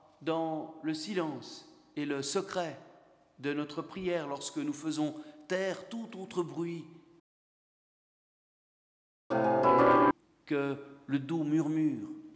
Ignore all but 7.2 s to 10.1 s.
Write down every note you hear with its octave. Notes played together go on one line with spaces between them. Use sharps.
A2 C3 F5
G#5
B2 C#4 E4 G#5
C#4 D4 G4 C5
C#3 C5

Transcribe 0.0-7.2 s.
dans le silence et le secret de notre prière lorsque nous faisons taire tout autre bruit